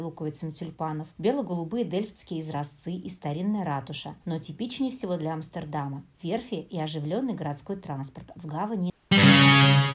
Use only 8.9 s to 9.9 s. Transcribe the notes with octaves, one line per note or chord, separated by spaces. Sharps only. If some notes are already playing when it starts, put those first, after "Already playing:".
G3
G2
C#3